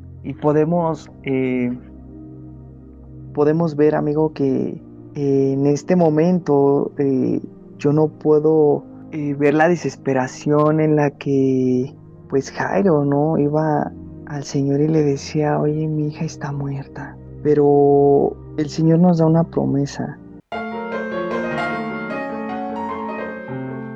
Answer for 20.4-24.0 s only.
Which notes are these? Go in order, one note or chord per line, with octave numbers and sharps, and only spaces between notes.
A3 F5
F#3 A#4
A3 C5
F3 C#5
A#3 C5
D#5
D#3
F5
A3
F#3
C#4 D#5
A3
C#4 F#5
A3
A#5
A3 C6
A#5
F#3 D#5
C5
F#3
C3
A3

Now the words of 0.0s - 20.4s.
Y podemos eh, podemos ver, amigo, que eh, en este momento eh, yo no puedo eh, ver la desesperación en la que, pues Jairo, ¿no? Iba al Señor y le decía, oye, mi hija está muerta. Pero el Señor nos da una promesa